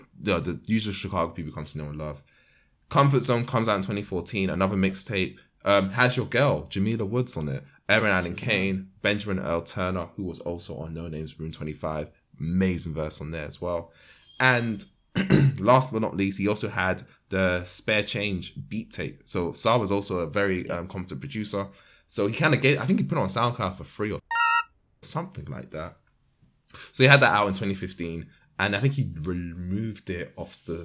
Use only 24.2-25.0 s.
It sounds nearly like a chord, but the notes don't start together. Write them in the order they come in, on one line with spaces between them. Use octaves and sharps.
A#5 F6 E6